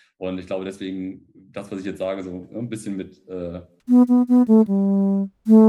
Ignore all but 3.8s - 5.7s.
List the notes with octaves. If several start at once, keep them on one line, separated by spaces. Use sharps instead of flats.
B3
B3
B3
A3
G3
A3